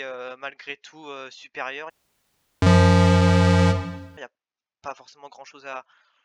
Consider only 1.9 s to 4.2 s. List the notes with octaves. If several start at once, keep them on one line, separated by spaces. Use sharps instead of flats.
F#2 F3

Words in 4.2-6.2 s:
Il n'y a pas forcément grand chose à,